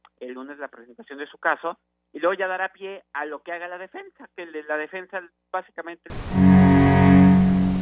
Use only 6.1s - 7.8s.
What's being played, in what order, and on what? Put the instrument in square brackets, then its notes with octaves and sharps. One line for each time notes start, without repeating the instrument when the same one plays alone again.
[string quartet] F#2 C#3 F#3